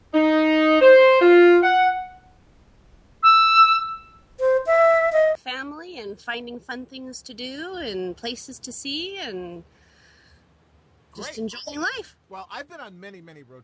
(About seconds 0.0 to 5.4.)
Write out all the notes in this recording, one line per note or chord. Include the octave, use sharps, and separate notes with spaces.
D#4
C5
F4
F#5
E6
C5
E5
D#5